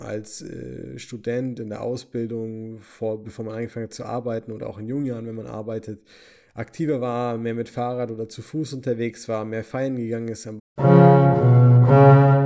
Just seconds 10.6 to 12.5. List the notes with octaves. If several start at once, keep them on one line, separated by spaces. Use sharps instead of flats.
C#3 F3
B2
C#3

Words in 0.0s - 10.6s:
als äh, Student in der Ausbildung, vor, bevor man angefangen hat zu arbeiten oder auch in jungen Jahren, wenn man arbeitet, aktiver war, mehr mit Fahrrad oder zu Fuß unterwegs war, mehr feiern gegangen ist, am